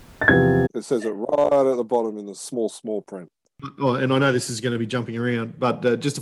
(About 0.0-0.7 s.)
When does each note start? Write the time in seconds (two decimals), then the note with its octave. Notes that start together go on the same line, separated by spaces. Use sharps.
0.21 A6
0.28 E2 C3 F3 B3 G#6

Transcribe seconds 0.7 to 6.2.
It says it right at the bottom in the small small print. Oh, and I know this is going to be jumping around, but uh, just to